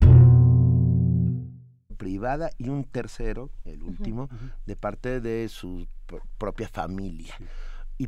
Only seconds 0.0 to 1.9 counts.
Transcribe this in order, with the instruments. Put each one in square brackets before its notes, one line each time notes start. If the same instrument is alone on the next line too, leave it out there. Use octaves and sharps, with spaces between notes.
[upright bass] F2 B2